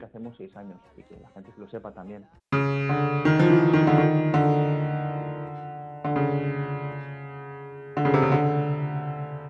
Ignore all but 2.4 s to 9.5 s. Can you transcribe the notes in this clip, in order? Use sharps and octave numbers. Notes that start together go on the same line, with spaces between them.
C#3
D3
D#3
F3
E3
D#3
D3
D#3
D3
D3
C#3
D3
C#3
C3
C#3
D3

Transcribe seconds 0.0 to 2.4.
hacemos seis años y que la gente lo sepa también.